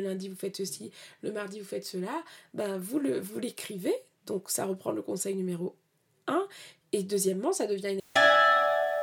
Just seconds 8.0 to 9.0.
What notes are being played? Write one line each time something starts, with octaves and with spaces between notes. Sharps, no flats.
D5 E5 F#5 G#5